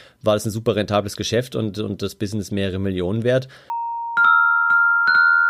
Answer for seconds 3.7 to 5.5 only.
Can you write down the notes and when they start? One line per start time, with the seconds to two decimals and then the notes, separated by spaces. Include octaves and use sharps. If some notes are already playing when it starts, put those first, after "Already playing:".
Already playing: A#5
4.17 F6
4.24 E6
4.70 F6
5.07 F#6
5.15 F6